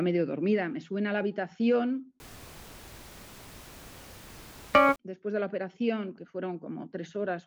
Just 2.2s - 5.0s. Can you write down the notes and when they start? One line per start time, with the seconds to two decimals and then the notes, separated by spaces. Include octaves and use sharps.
4.75 C#4 D5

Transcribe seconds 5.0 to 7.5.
después de la operación, que fueron como tres horas